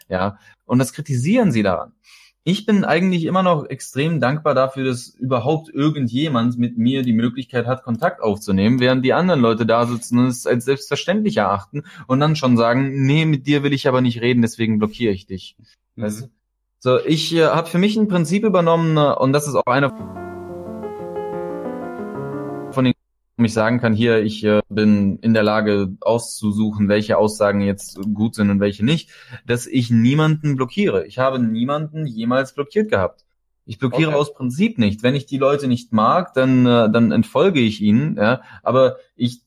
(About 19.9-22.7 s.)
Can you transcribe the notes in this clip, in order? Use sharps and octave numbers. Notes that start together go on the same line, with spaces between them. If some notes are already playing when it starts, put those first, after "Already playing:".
Already playing: A3
F#2
F4
F4
F3
A3
G#4
F3
G#4
F3
D4
B3
F4
G#3
C#3
D4
F4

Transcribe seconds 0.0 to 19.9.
Ja, und das kritisieren sie daran. Ich bin eigentlich immer noch extrem dankbar dafür, dass überhaupt irgendjemand mit mir die Möglichkeit hat, Kontakt aufzunehmen, während die anderen Leute da sitzen und es als selbstverständlich erachten und dann schon sagen, nee, mit dir will ich aber nicht reden, deswegen blockiere ich dich. Mhm. Du? So, ich äh, habe für mich ein Prinzip übernommen äh, und das ist auch einer